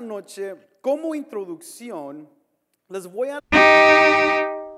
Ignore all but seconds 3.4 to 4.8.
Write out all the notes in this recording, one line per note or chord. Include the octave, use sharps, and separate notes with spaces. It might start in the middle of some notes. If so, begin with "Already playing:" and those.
D#4 G4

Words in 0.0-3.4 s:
noche, como introducción, les voy a